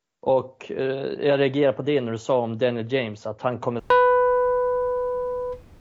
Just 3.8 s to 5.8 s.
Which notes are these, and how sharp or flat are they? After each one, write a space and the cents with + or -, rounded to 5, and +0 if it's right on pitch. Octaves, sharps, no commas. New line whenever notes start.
B4 +10